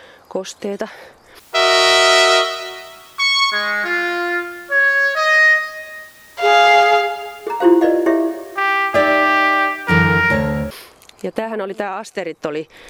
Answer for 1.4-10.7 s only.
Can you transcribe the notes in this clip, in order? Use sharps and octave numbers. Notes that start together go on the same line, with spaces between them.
F#4 A#4 D#5 E5
C#6
G#3
F4
C#5
D#5
G#4 F5
G#4 A#5
E4 F4 G4 C5 F5
B4 D5 D#5 F5
E4 G4 G#4 C#5 E5
G4
D#4 G4 D5 E5
F#2 D3 E3 A#4
D2 C#5 A5